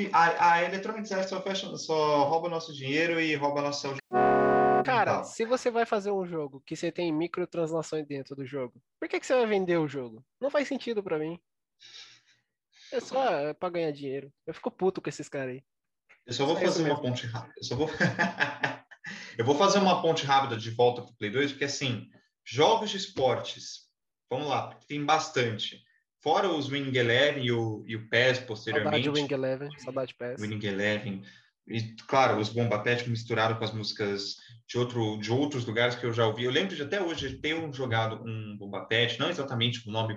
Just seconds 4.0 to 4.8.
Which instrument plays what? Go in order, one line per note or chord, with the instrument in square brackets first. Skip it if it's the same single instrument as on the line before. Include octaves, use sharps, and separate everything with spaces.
[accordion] C#3 G#3 B3 F#4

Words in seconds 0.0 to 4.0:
a, a Electronic Arts só, fecha, só rouba nosso dinheiro e rouba a nossa saúde